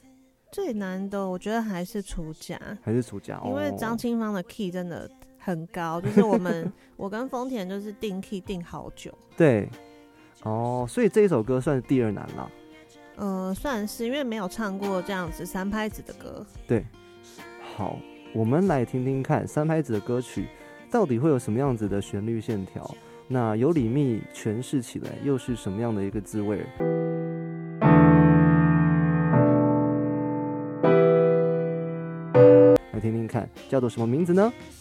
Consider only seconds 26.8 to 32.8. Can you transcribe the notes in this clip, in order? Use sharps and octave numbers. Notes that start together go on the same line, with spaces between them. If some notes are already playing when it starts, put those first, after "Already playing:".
Already playing: E3 B3 G4
E2 D3 A3
B2 A3 D4
E3 B3 E4 G4 B4
B2 B3 D4